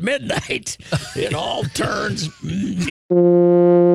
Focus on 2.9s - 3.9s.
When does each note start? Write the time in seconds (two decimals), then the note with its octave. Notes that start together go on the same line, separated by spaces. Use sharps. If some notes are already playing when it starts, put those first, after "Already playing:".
3.11 F3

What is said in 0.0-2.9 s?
midnight it all turns."